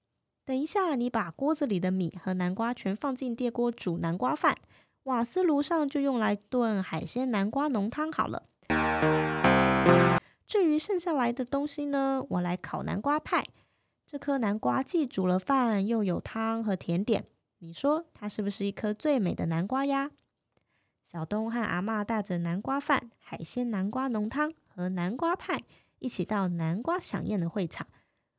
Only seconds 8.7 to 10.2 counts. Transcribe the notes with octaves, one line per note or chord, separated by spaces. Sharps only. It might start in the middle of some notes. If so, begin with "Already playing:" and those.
Already playing: D#2 D#3
D#3
C2 C4
C3 F3